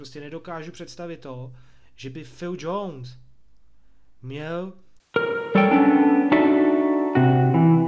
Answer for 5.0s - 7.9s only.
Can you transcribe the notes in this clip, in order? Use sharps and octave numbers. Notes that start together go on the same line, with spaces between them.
A#4
G3 A4 A#4 C#5 D5 G5
B3 C#4 D4 A4
D4 D#4 F#4 A4 D5 E5
C3 F#4
E3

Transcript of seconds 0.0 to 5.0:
prostě nedokážu představit to, že by Phil Jones měl